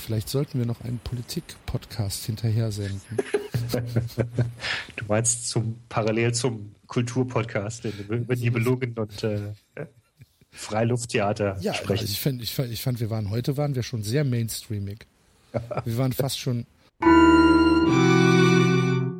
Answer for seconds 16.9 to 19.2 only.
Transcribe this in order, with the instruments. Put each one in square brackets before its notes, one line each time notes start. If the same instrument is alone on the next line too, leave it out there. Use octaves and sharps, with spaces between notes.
[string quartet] D#2 F6 [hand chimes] E4 A5 B5
[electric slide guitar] C3 [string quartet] F3 F#4 D6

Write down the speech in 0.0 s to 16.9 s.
Vielleicht sollten wir noch einen Politik-Podcast hinterher senden. du meinst zum parallel zum Kulturpodcast, über Nibelungen und äh, Freilufttheater ja, sprechen. Ich, find, ich, fand, ich fand, wir waren heute waren wir schon sehr mainstreamig. wir waren fast schon